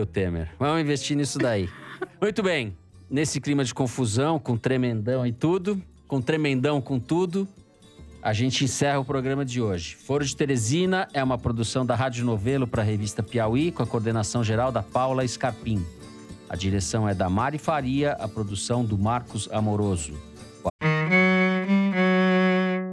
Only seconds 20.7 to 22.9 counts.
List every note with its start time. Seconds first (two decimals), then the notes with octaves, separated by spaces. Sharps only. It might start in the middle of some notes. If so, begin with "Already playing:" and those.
20.81 D#3
21.09 F#3
21.66 G3
21.94 F#3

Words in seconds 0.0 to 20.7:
o Temer. Vamos investir nisso daí. Muito bem. Nesse clima de confusão, com tremendão e tudo, com tremendão com tudo, a gente encerra o programa de hoje. Foro de Teresina é uma produção da Rádio Novelo para a revista Piauí, com a coordenação geral da Paula Scarpim. A direção é da Mari Faria, a produção do Marcos Amoroso. O